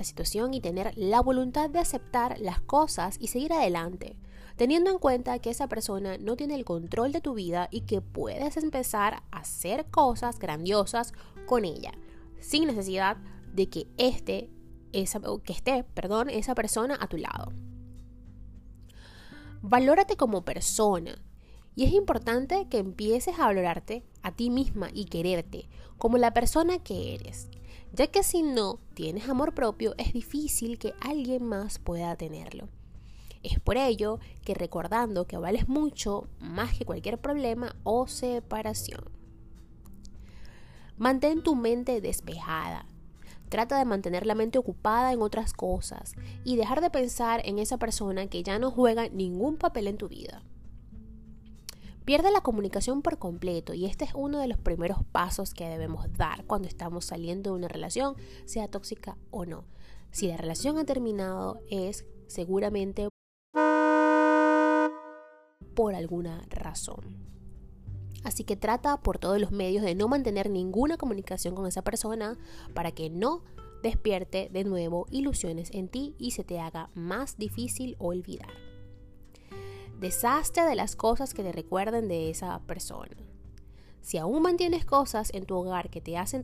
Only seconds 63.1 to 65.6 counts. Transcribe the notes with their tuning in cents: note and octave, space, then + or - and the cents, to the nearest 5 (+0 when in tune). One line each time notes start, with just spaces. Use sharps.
D#4 -20 B4 +0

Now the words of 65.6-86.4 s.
por alguna razón. Así que trata por todos los medios de no mantener ninguna comunicación con esa persona para que no despierte de nuevo ilusiones en ti y se te haga más difícil olvidar. Deshazte de las cosas que te recuerden de esa persona. Si aún mantienes cosas en tu hogar que te hacen